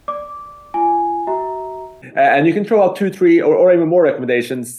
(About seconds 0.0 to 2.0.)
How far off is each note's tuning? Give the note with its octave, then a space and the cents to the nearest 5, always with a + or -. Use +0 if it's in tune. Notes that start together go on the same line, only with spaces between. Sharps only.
D5 +5 D6 -10
F4 -40 G#5 +0
F#4 +30 E5 -30 A#5 +0